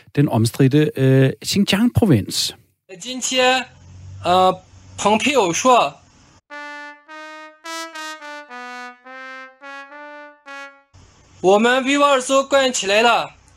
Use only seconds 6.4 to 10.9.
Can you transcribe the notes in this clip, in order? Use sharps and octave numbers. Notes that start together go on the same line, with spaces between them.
D4
D#4
E4
D#4
D4
B3
C4
C#4
D4
C#4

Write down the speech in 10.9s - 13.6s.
我们维吾尔族关起来了，